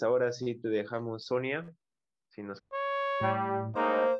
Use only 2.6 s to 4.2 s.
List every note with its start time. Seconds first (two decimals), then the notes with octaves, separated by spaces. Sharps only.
2.73 C#5
3.21 A2 G3 G4
3.75 A2 G#3 A#3 D#4 C5